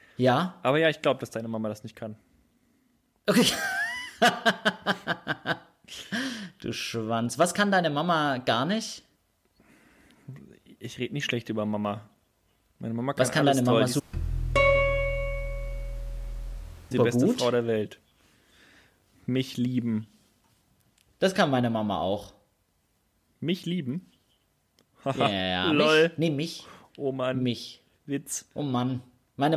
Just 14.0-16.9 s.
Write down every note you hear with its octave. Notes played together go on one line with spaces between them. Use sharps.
E1
C#5